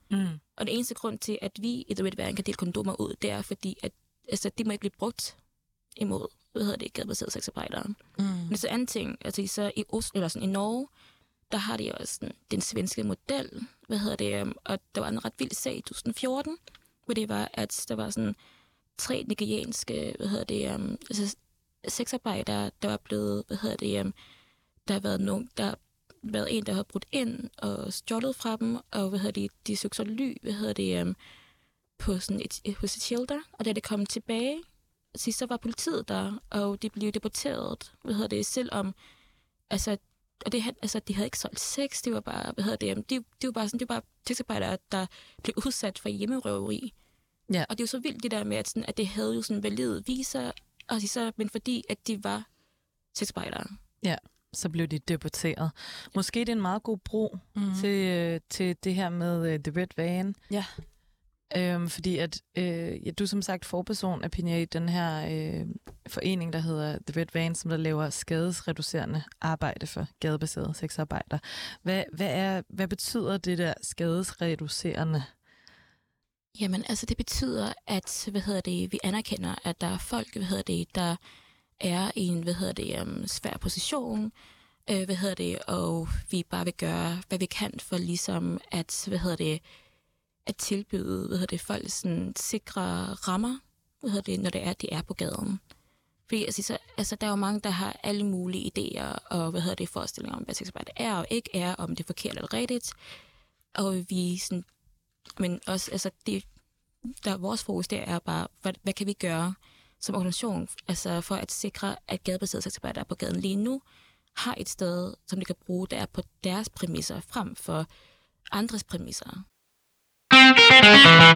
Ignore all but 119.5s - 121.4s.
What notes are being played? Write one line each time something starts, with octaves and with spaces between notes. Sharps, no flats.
C4
A#4
C4
G#3
C#4
E3
E3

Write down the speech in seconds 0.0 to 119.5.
Mm. Og den eneste grund til, at vi i The Red Van kan dele kondomer ud, det er fordi, at altså, det må ikke blive brugt imod, hvad hedder det, gadebaserede sexarbejdere. Mm. Men så anden ting, altså så i, Oslo, eller sådan, i Norge, der har de også sådan, den svenske model, hvad hedder det, um, og der var en ret vild sag i 2014, hvor det var, at der var sådan tre nigerianske, hvad hedder det, um, altså sexarbejdere, der var blevet, hvad hedder det, um, der har været nogen, der været en, der har brudt ind og stjålet fra dem, og hvad hedder det, de søgte så ly, hvad hedder det, um, på sådan et, et, hos et shelter, og da det kom tilbage, sidst så var politiet der, og de blev deporteret, hvad hedder det, selvom, altså, og det, altså, de havde ikke solgt sex, det var bare, hvad hedder det, det, det var bare sådan, det var bare sexarbejdere, der blev udsat for hjemmerøveri. Ja. Og det er jo så vildt det der med, at, sådan, at det havde jo sådan valide viser, og så, men fordi, at de var sexarbejdere. Ja, så blev de deporteret. Måske det er en meget god bro mm. til, øh, til det her med uh, The Red Van. Ja. Øhm, fordi at øh, ja, du som sagt forperson af Pina i den her øh, forening, der hedder The Red Van, som der laver skadesreducerende arbejde for gadebaserede sexarbejder. Hvad, hvad, er, hvad betyder det der skadesreducerende? Jamen, altså det betyder, at hvad hedder det, vi anerkender, at der er folk, hvad hedder det, der er i en hvad hedder det, um, svær position, øh, hvad hedder det, og vi bare vil gøre, hvad vi kan for ligesom at, hvad hedder det, at tilbyde, hvad hedder det, folk sådan sikre rammer, hvad hedder det, når det er, at de er på gaden. Fordi altså, så, altså, der er jo mange, der har alle mulige idéer og hvad hedder det, forestillinger om, hvad sexarbejde er og ikke er, om det er forkert eller rigtigt. Og vi sådan, men også, altså, det, der vores fokus der er bare, hvad, hvad kan vi gøre som organisation, altså for at sikre, at gadebaserede sexarbejdere der er på gaden lige nu, har et sted, som de kan bruge, der er på deres præmisser, frem for andres præmisser.